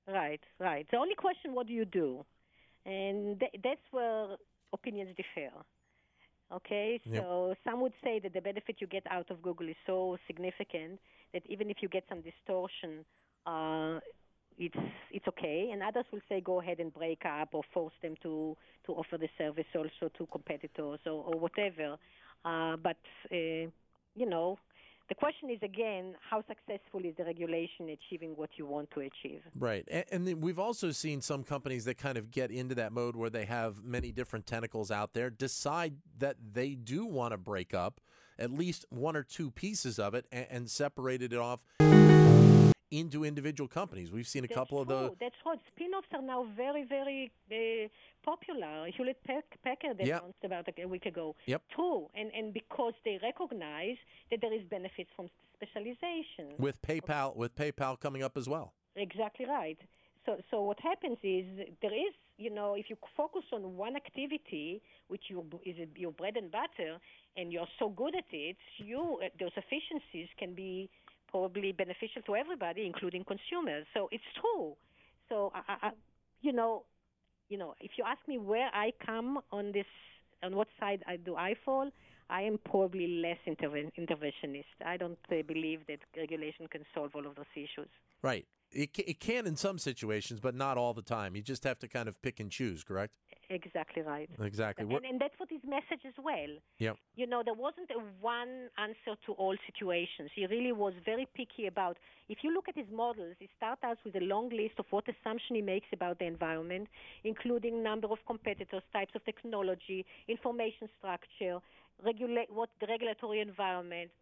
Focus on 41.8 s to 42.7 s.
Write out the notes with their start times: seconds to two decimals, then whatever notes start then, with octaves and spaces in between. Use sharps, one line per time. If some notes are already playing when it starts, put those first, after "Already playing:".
Already playing: D#3 G#4
41.91 G#3 F#4
42.09 F#4
42.26 A#2